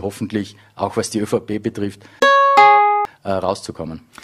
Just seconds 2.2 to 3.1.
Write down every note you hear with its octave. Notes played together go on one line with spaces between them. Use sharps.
C#5
G#4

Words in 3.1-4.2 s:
äh, rauszukommen.